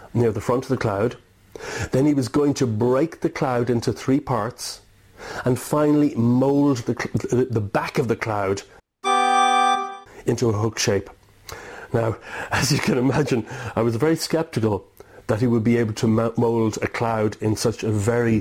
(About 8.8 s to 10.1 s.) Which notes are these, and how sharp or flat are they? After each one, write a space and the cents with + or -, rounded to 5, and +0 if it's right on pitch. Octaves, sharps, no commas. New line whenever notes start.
B3 +10 G4 +0 D6 +0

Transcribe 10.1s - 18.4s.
into a hook shape. Now, as you can imagine, I was very skeptical that he would be able to mould a cloud in such a very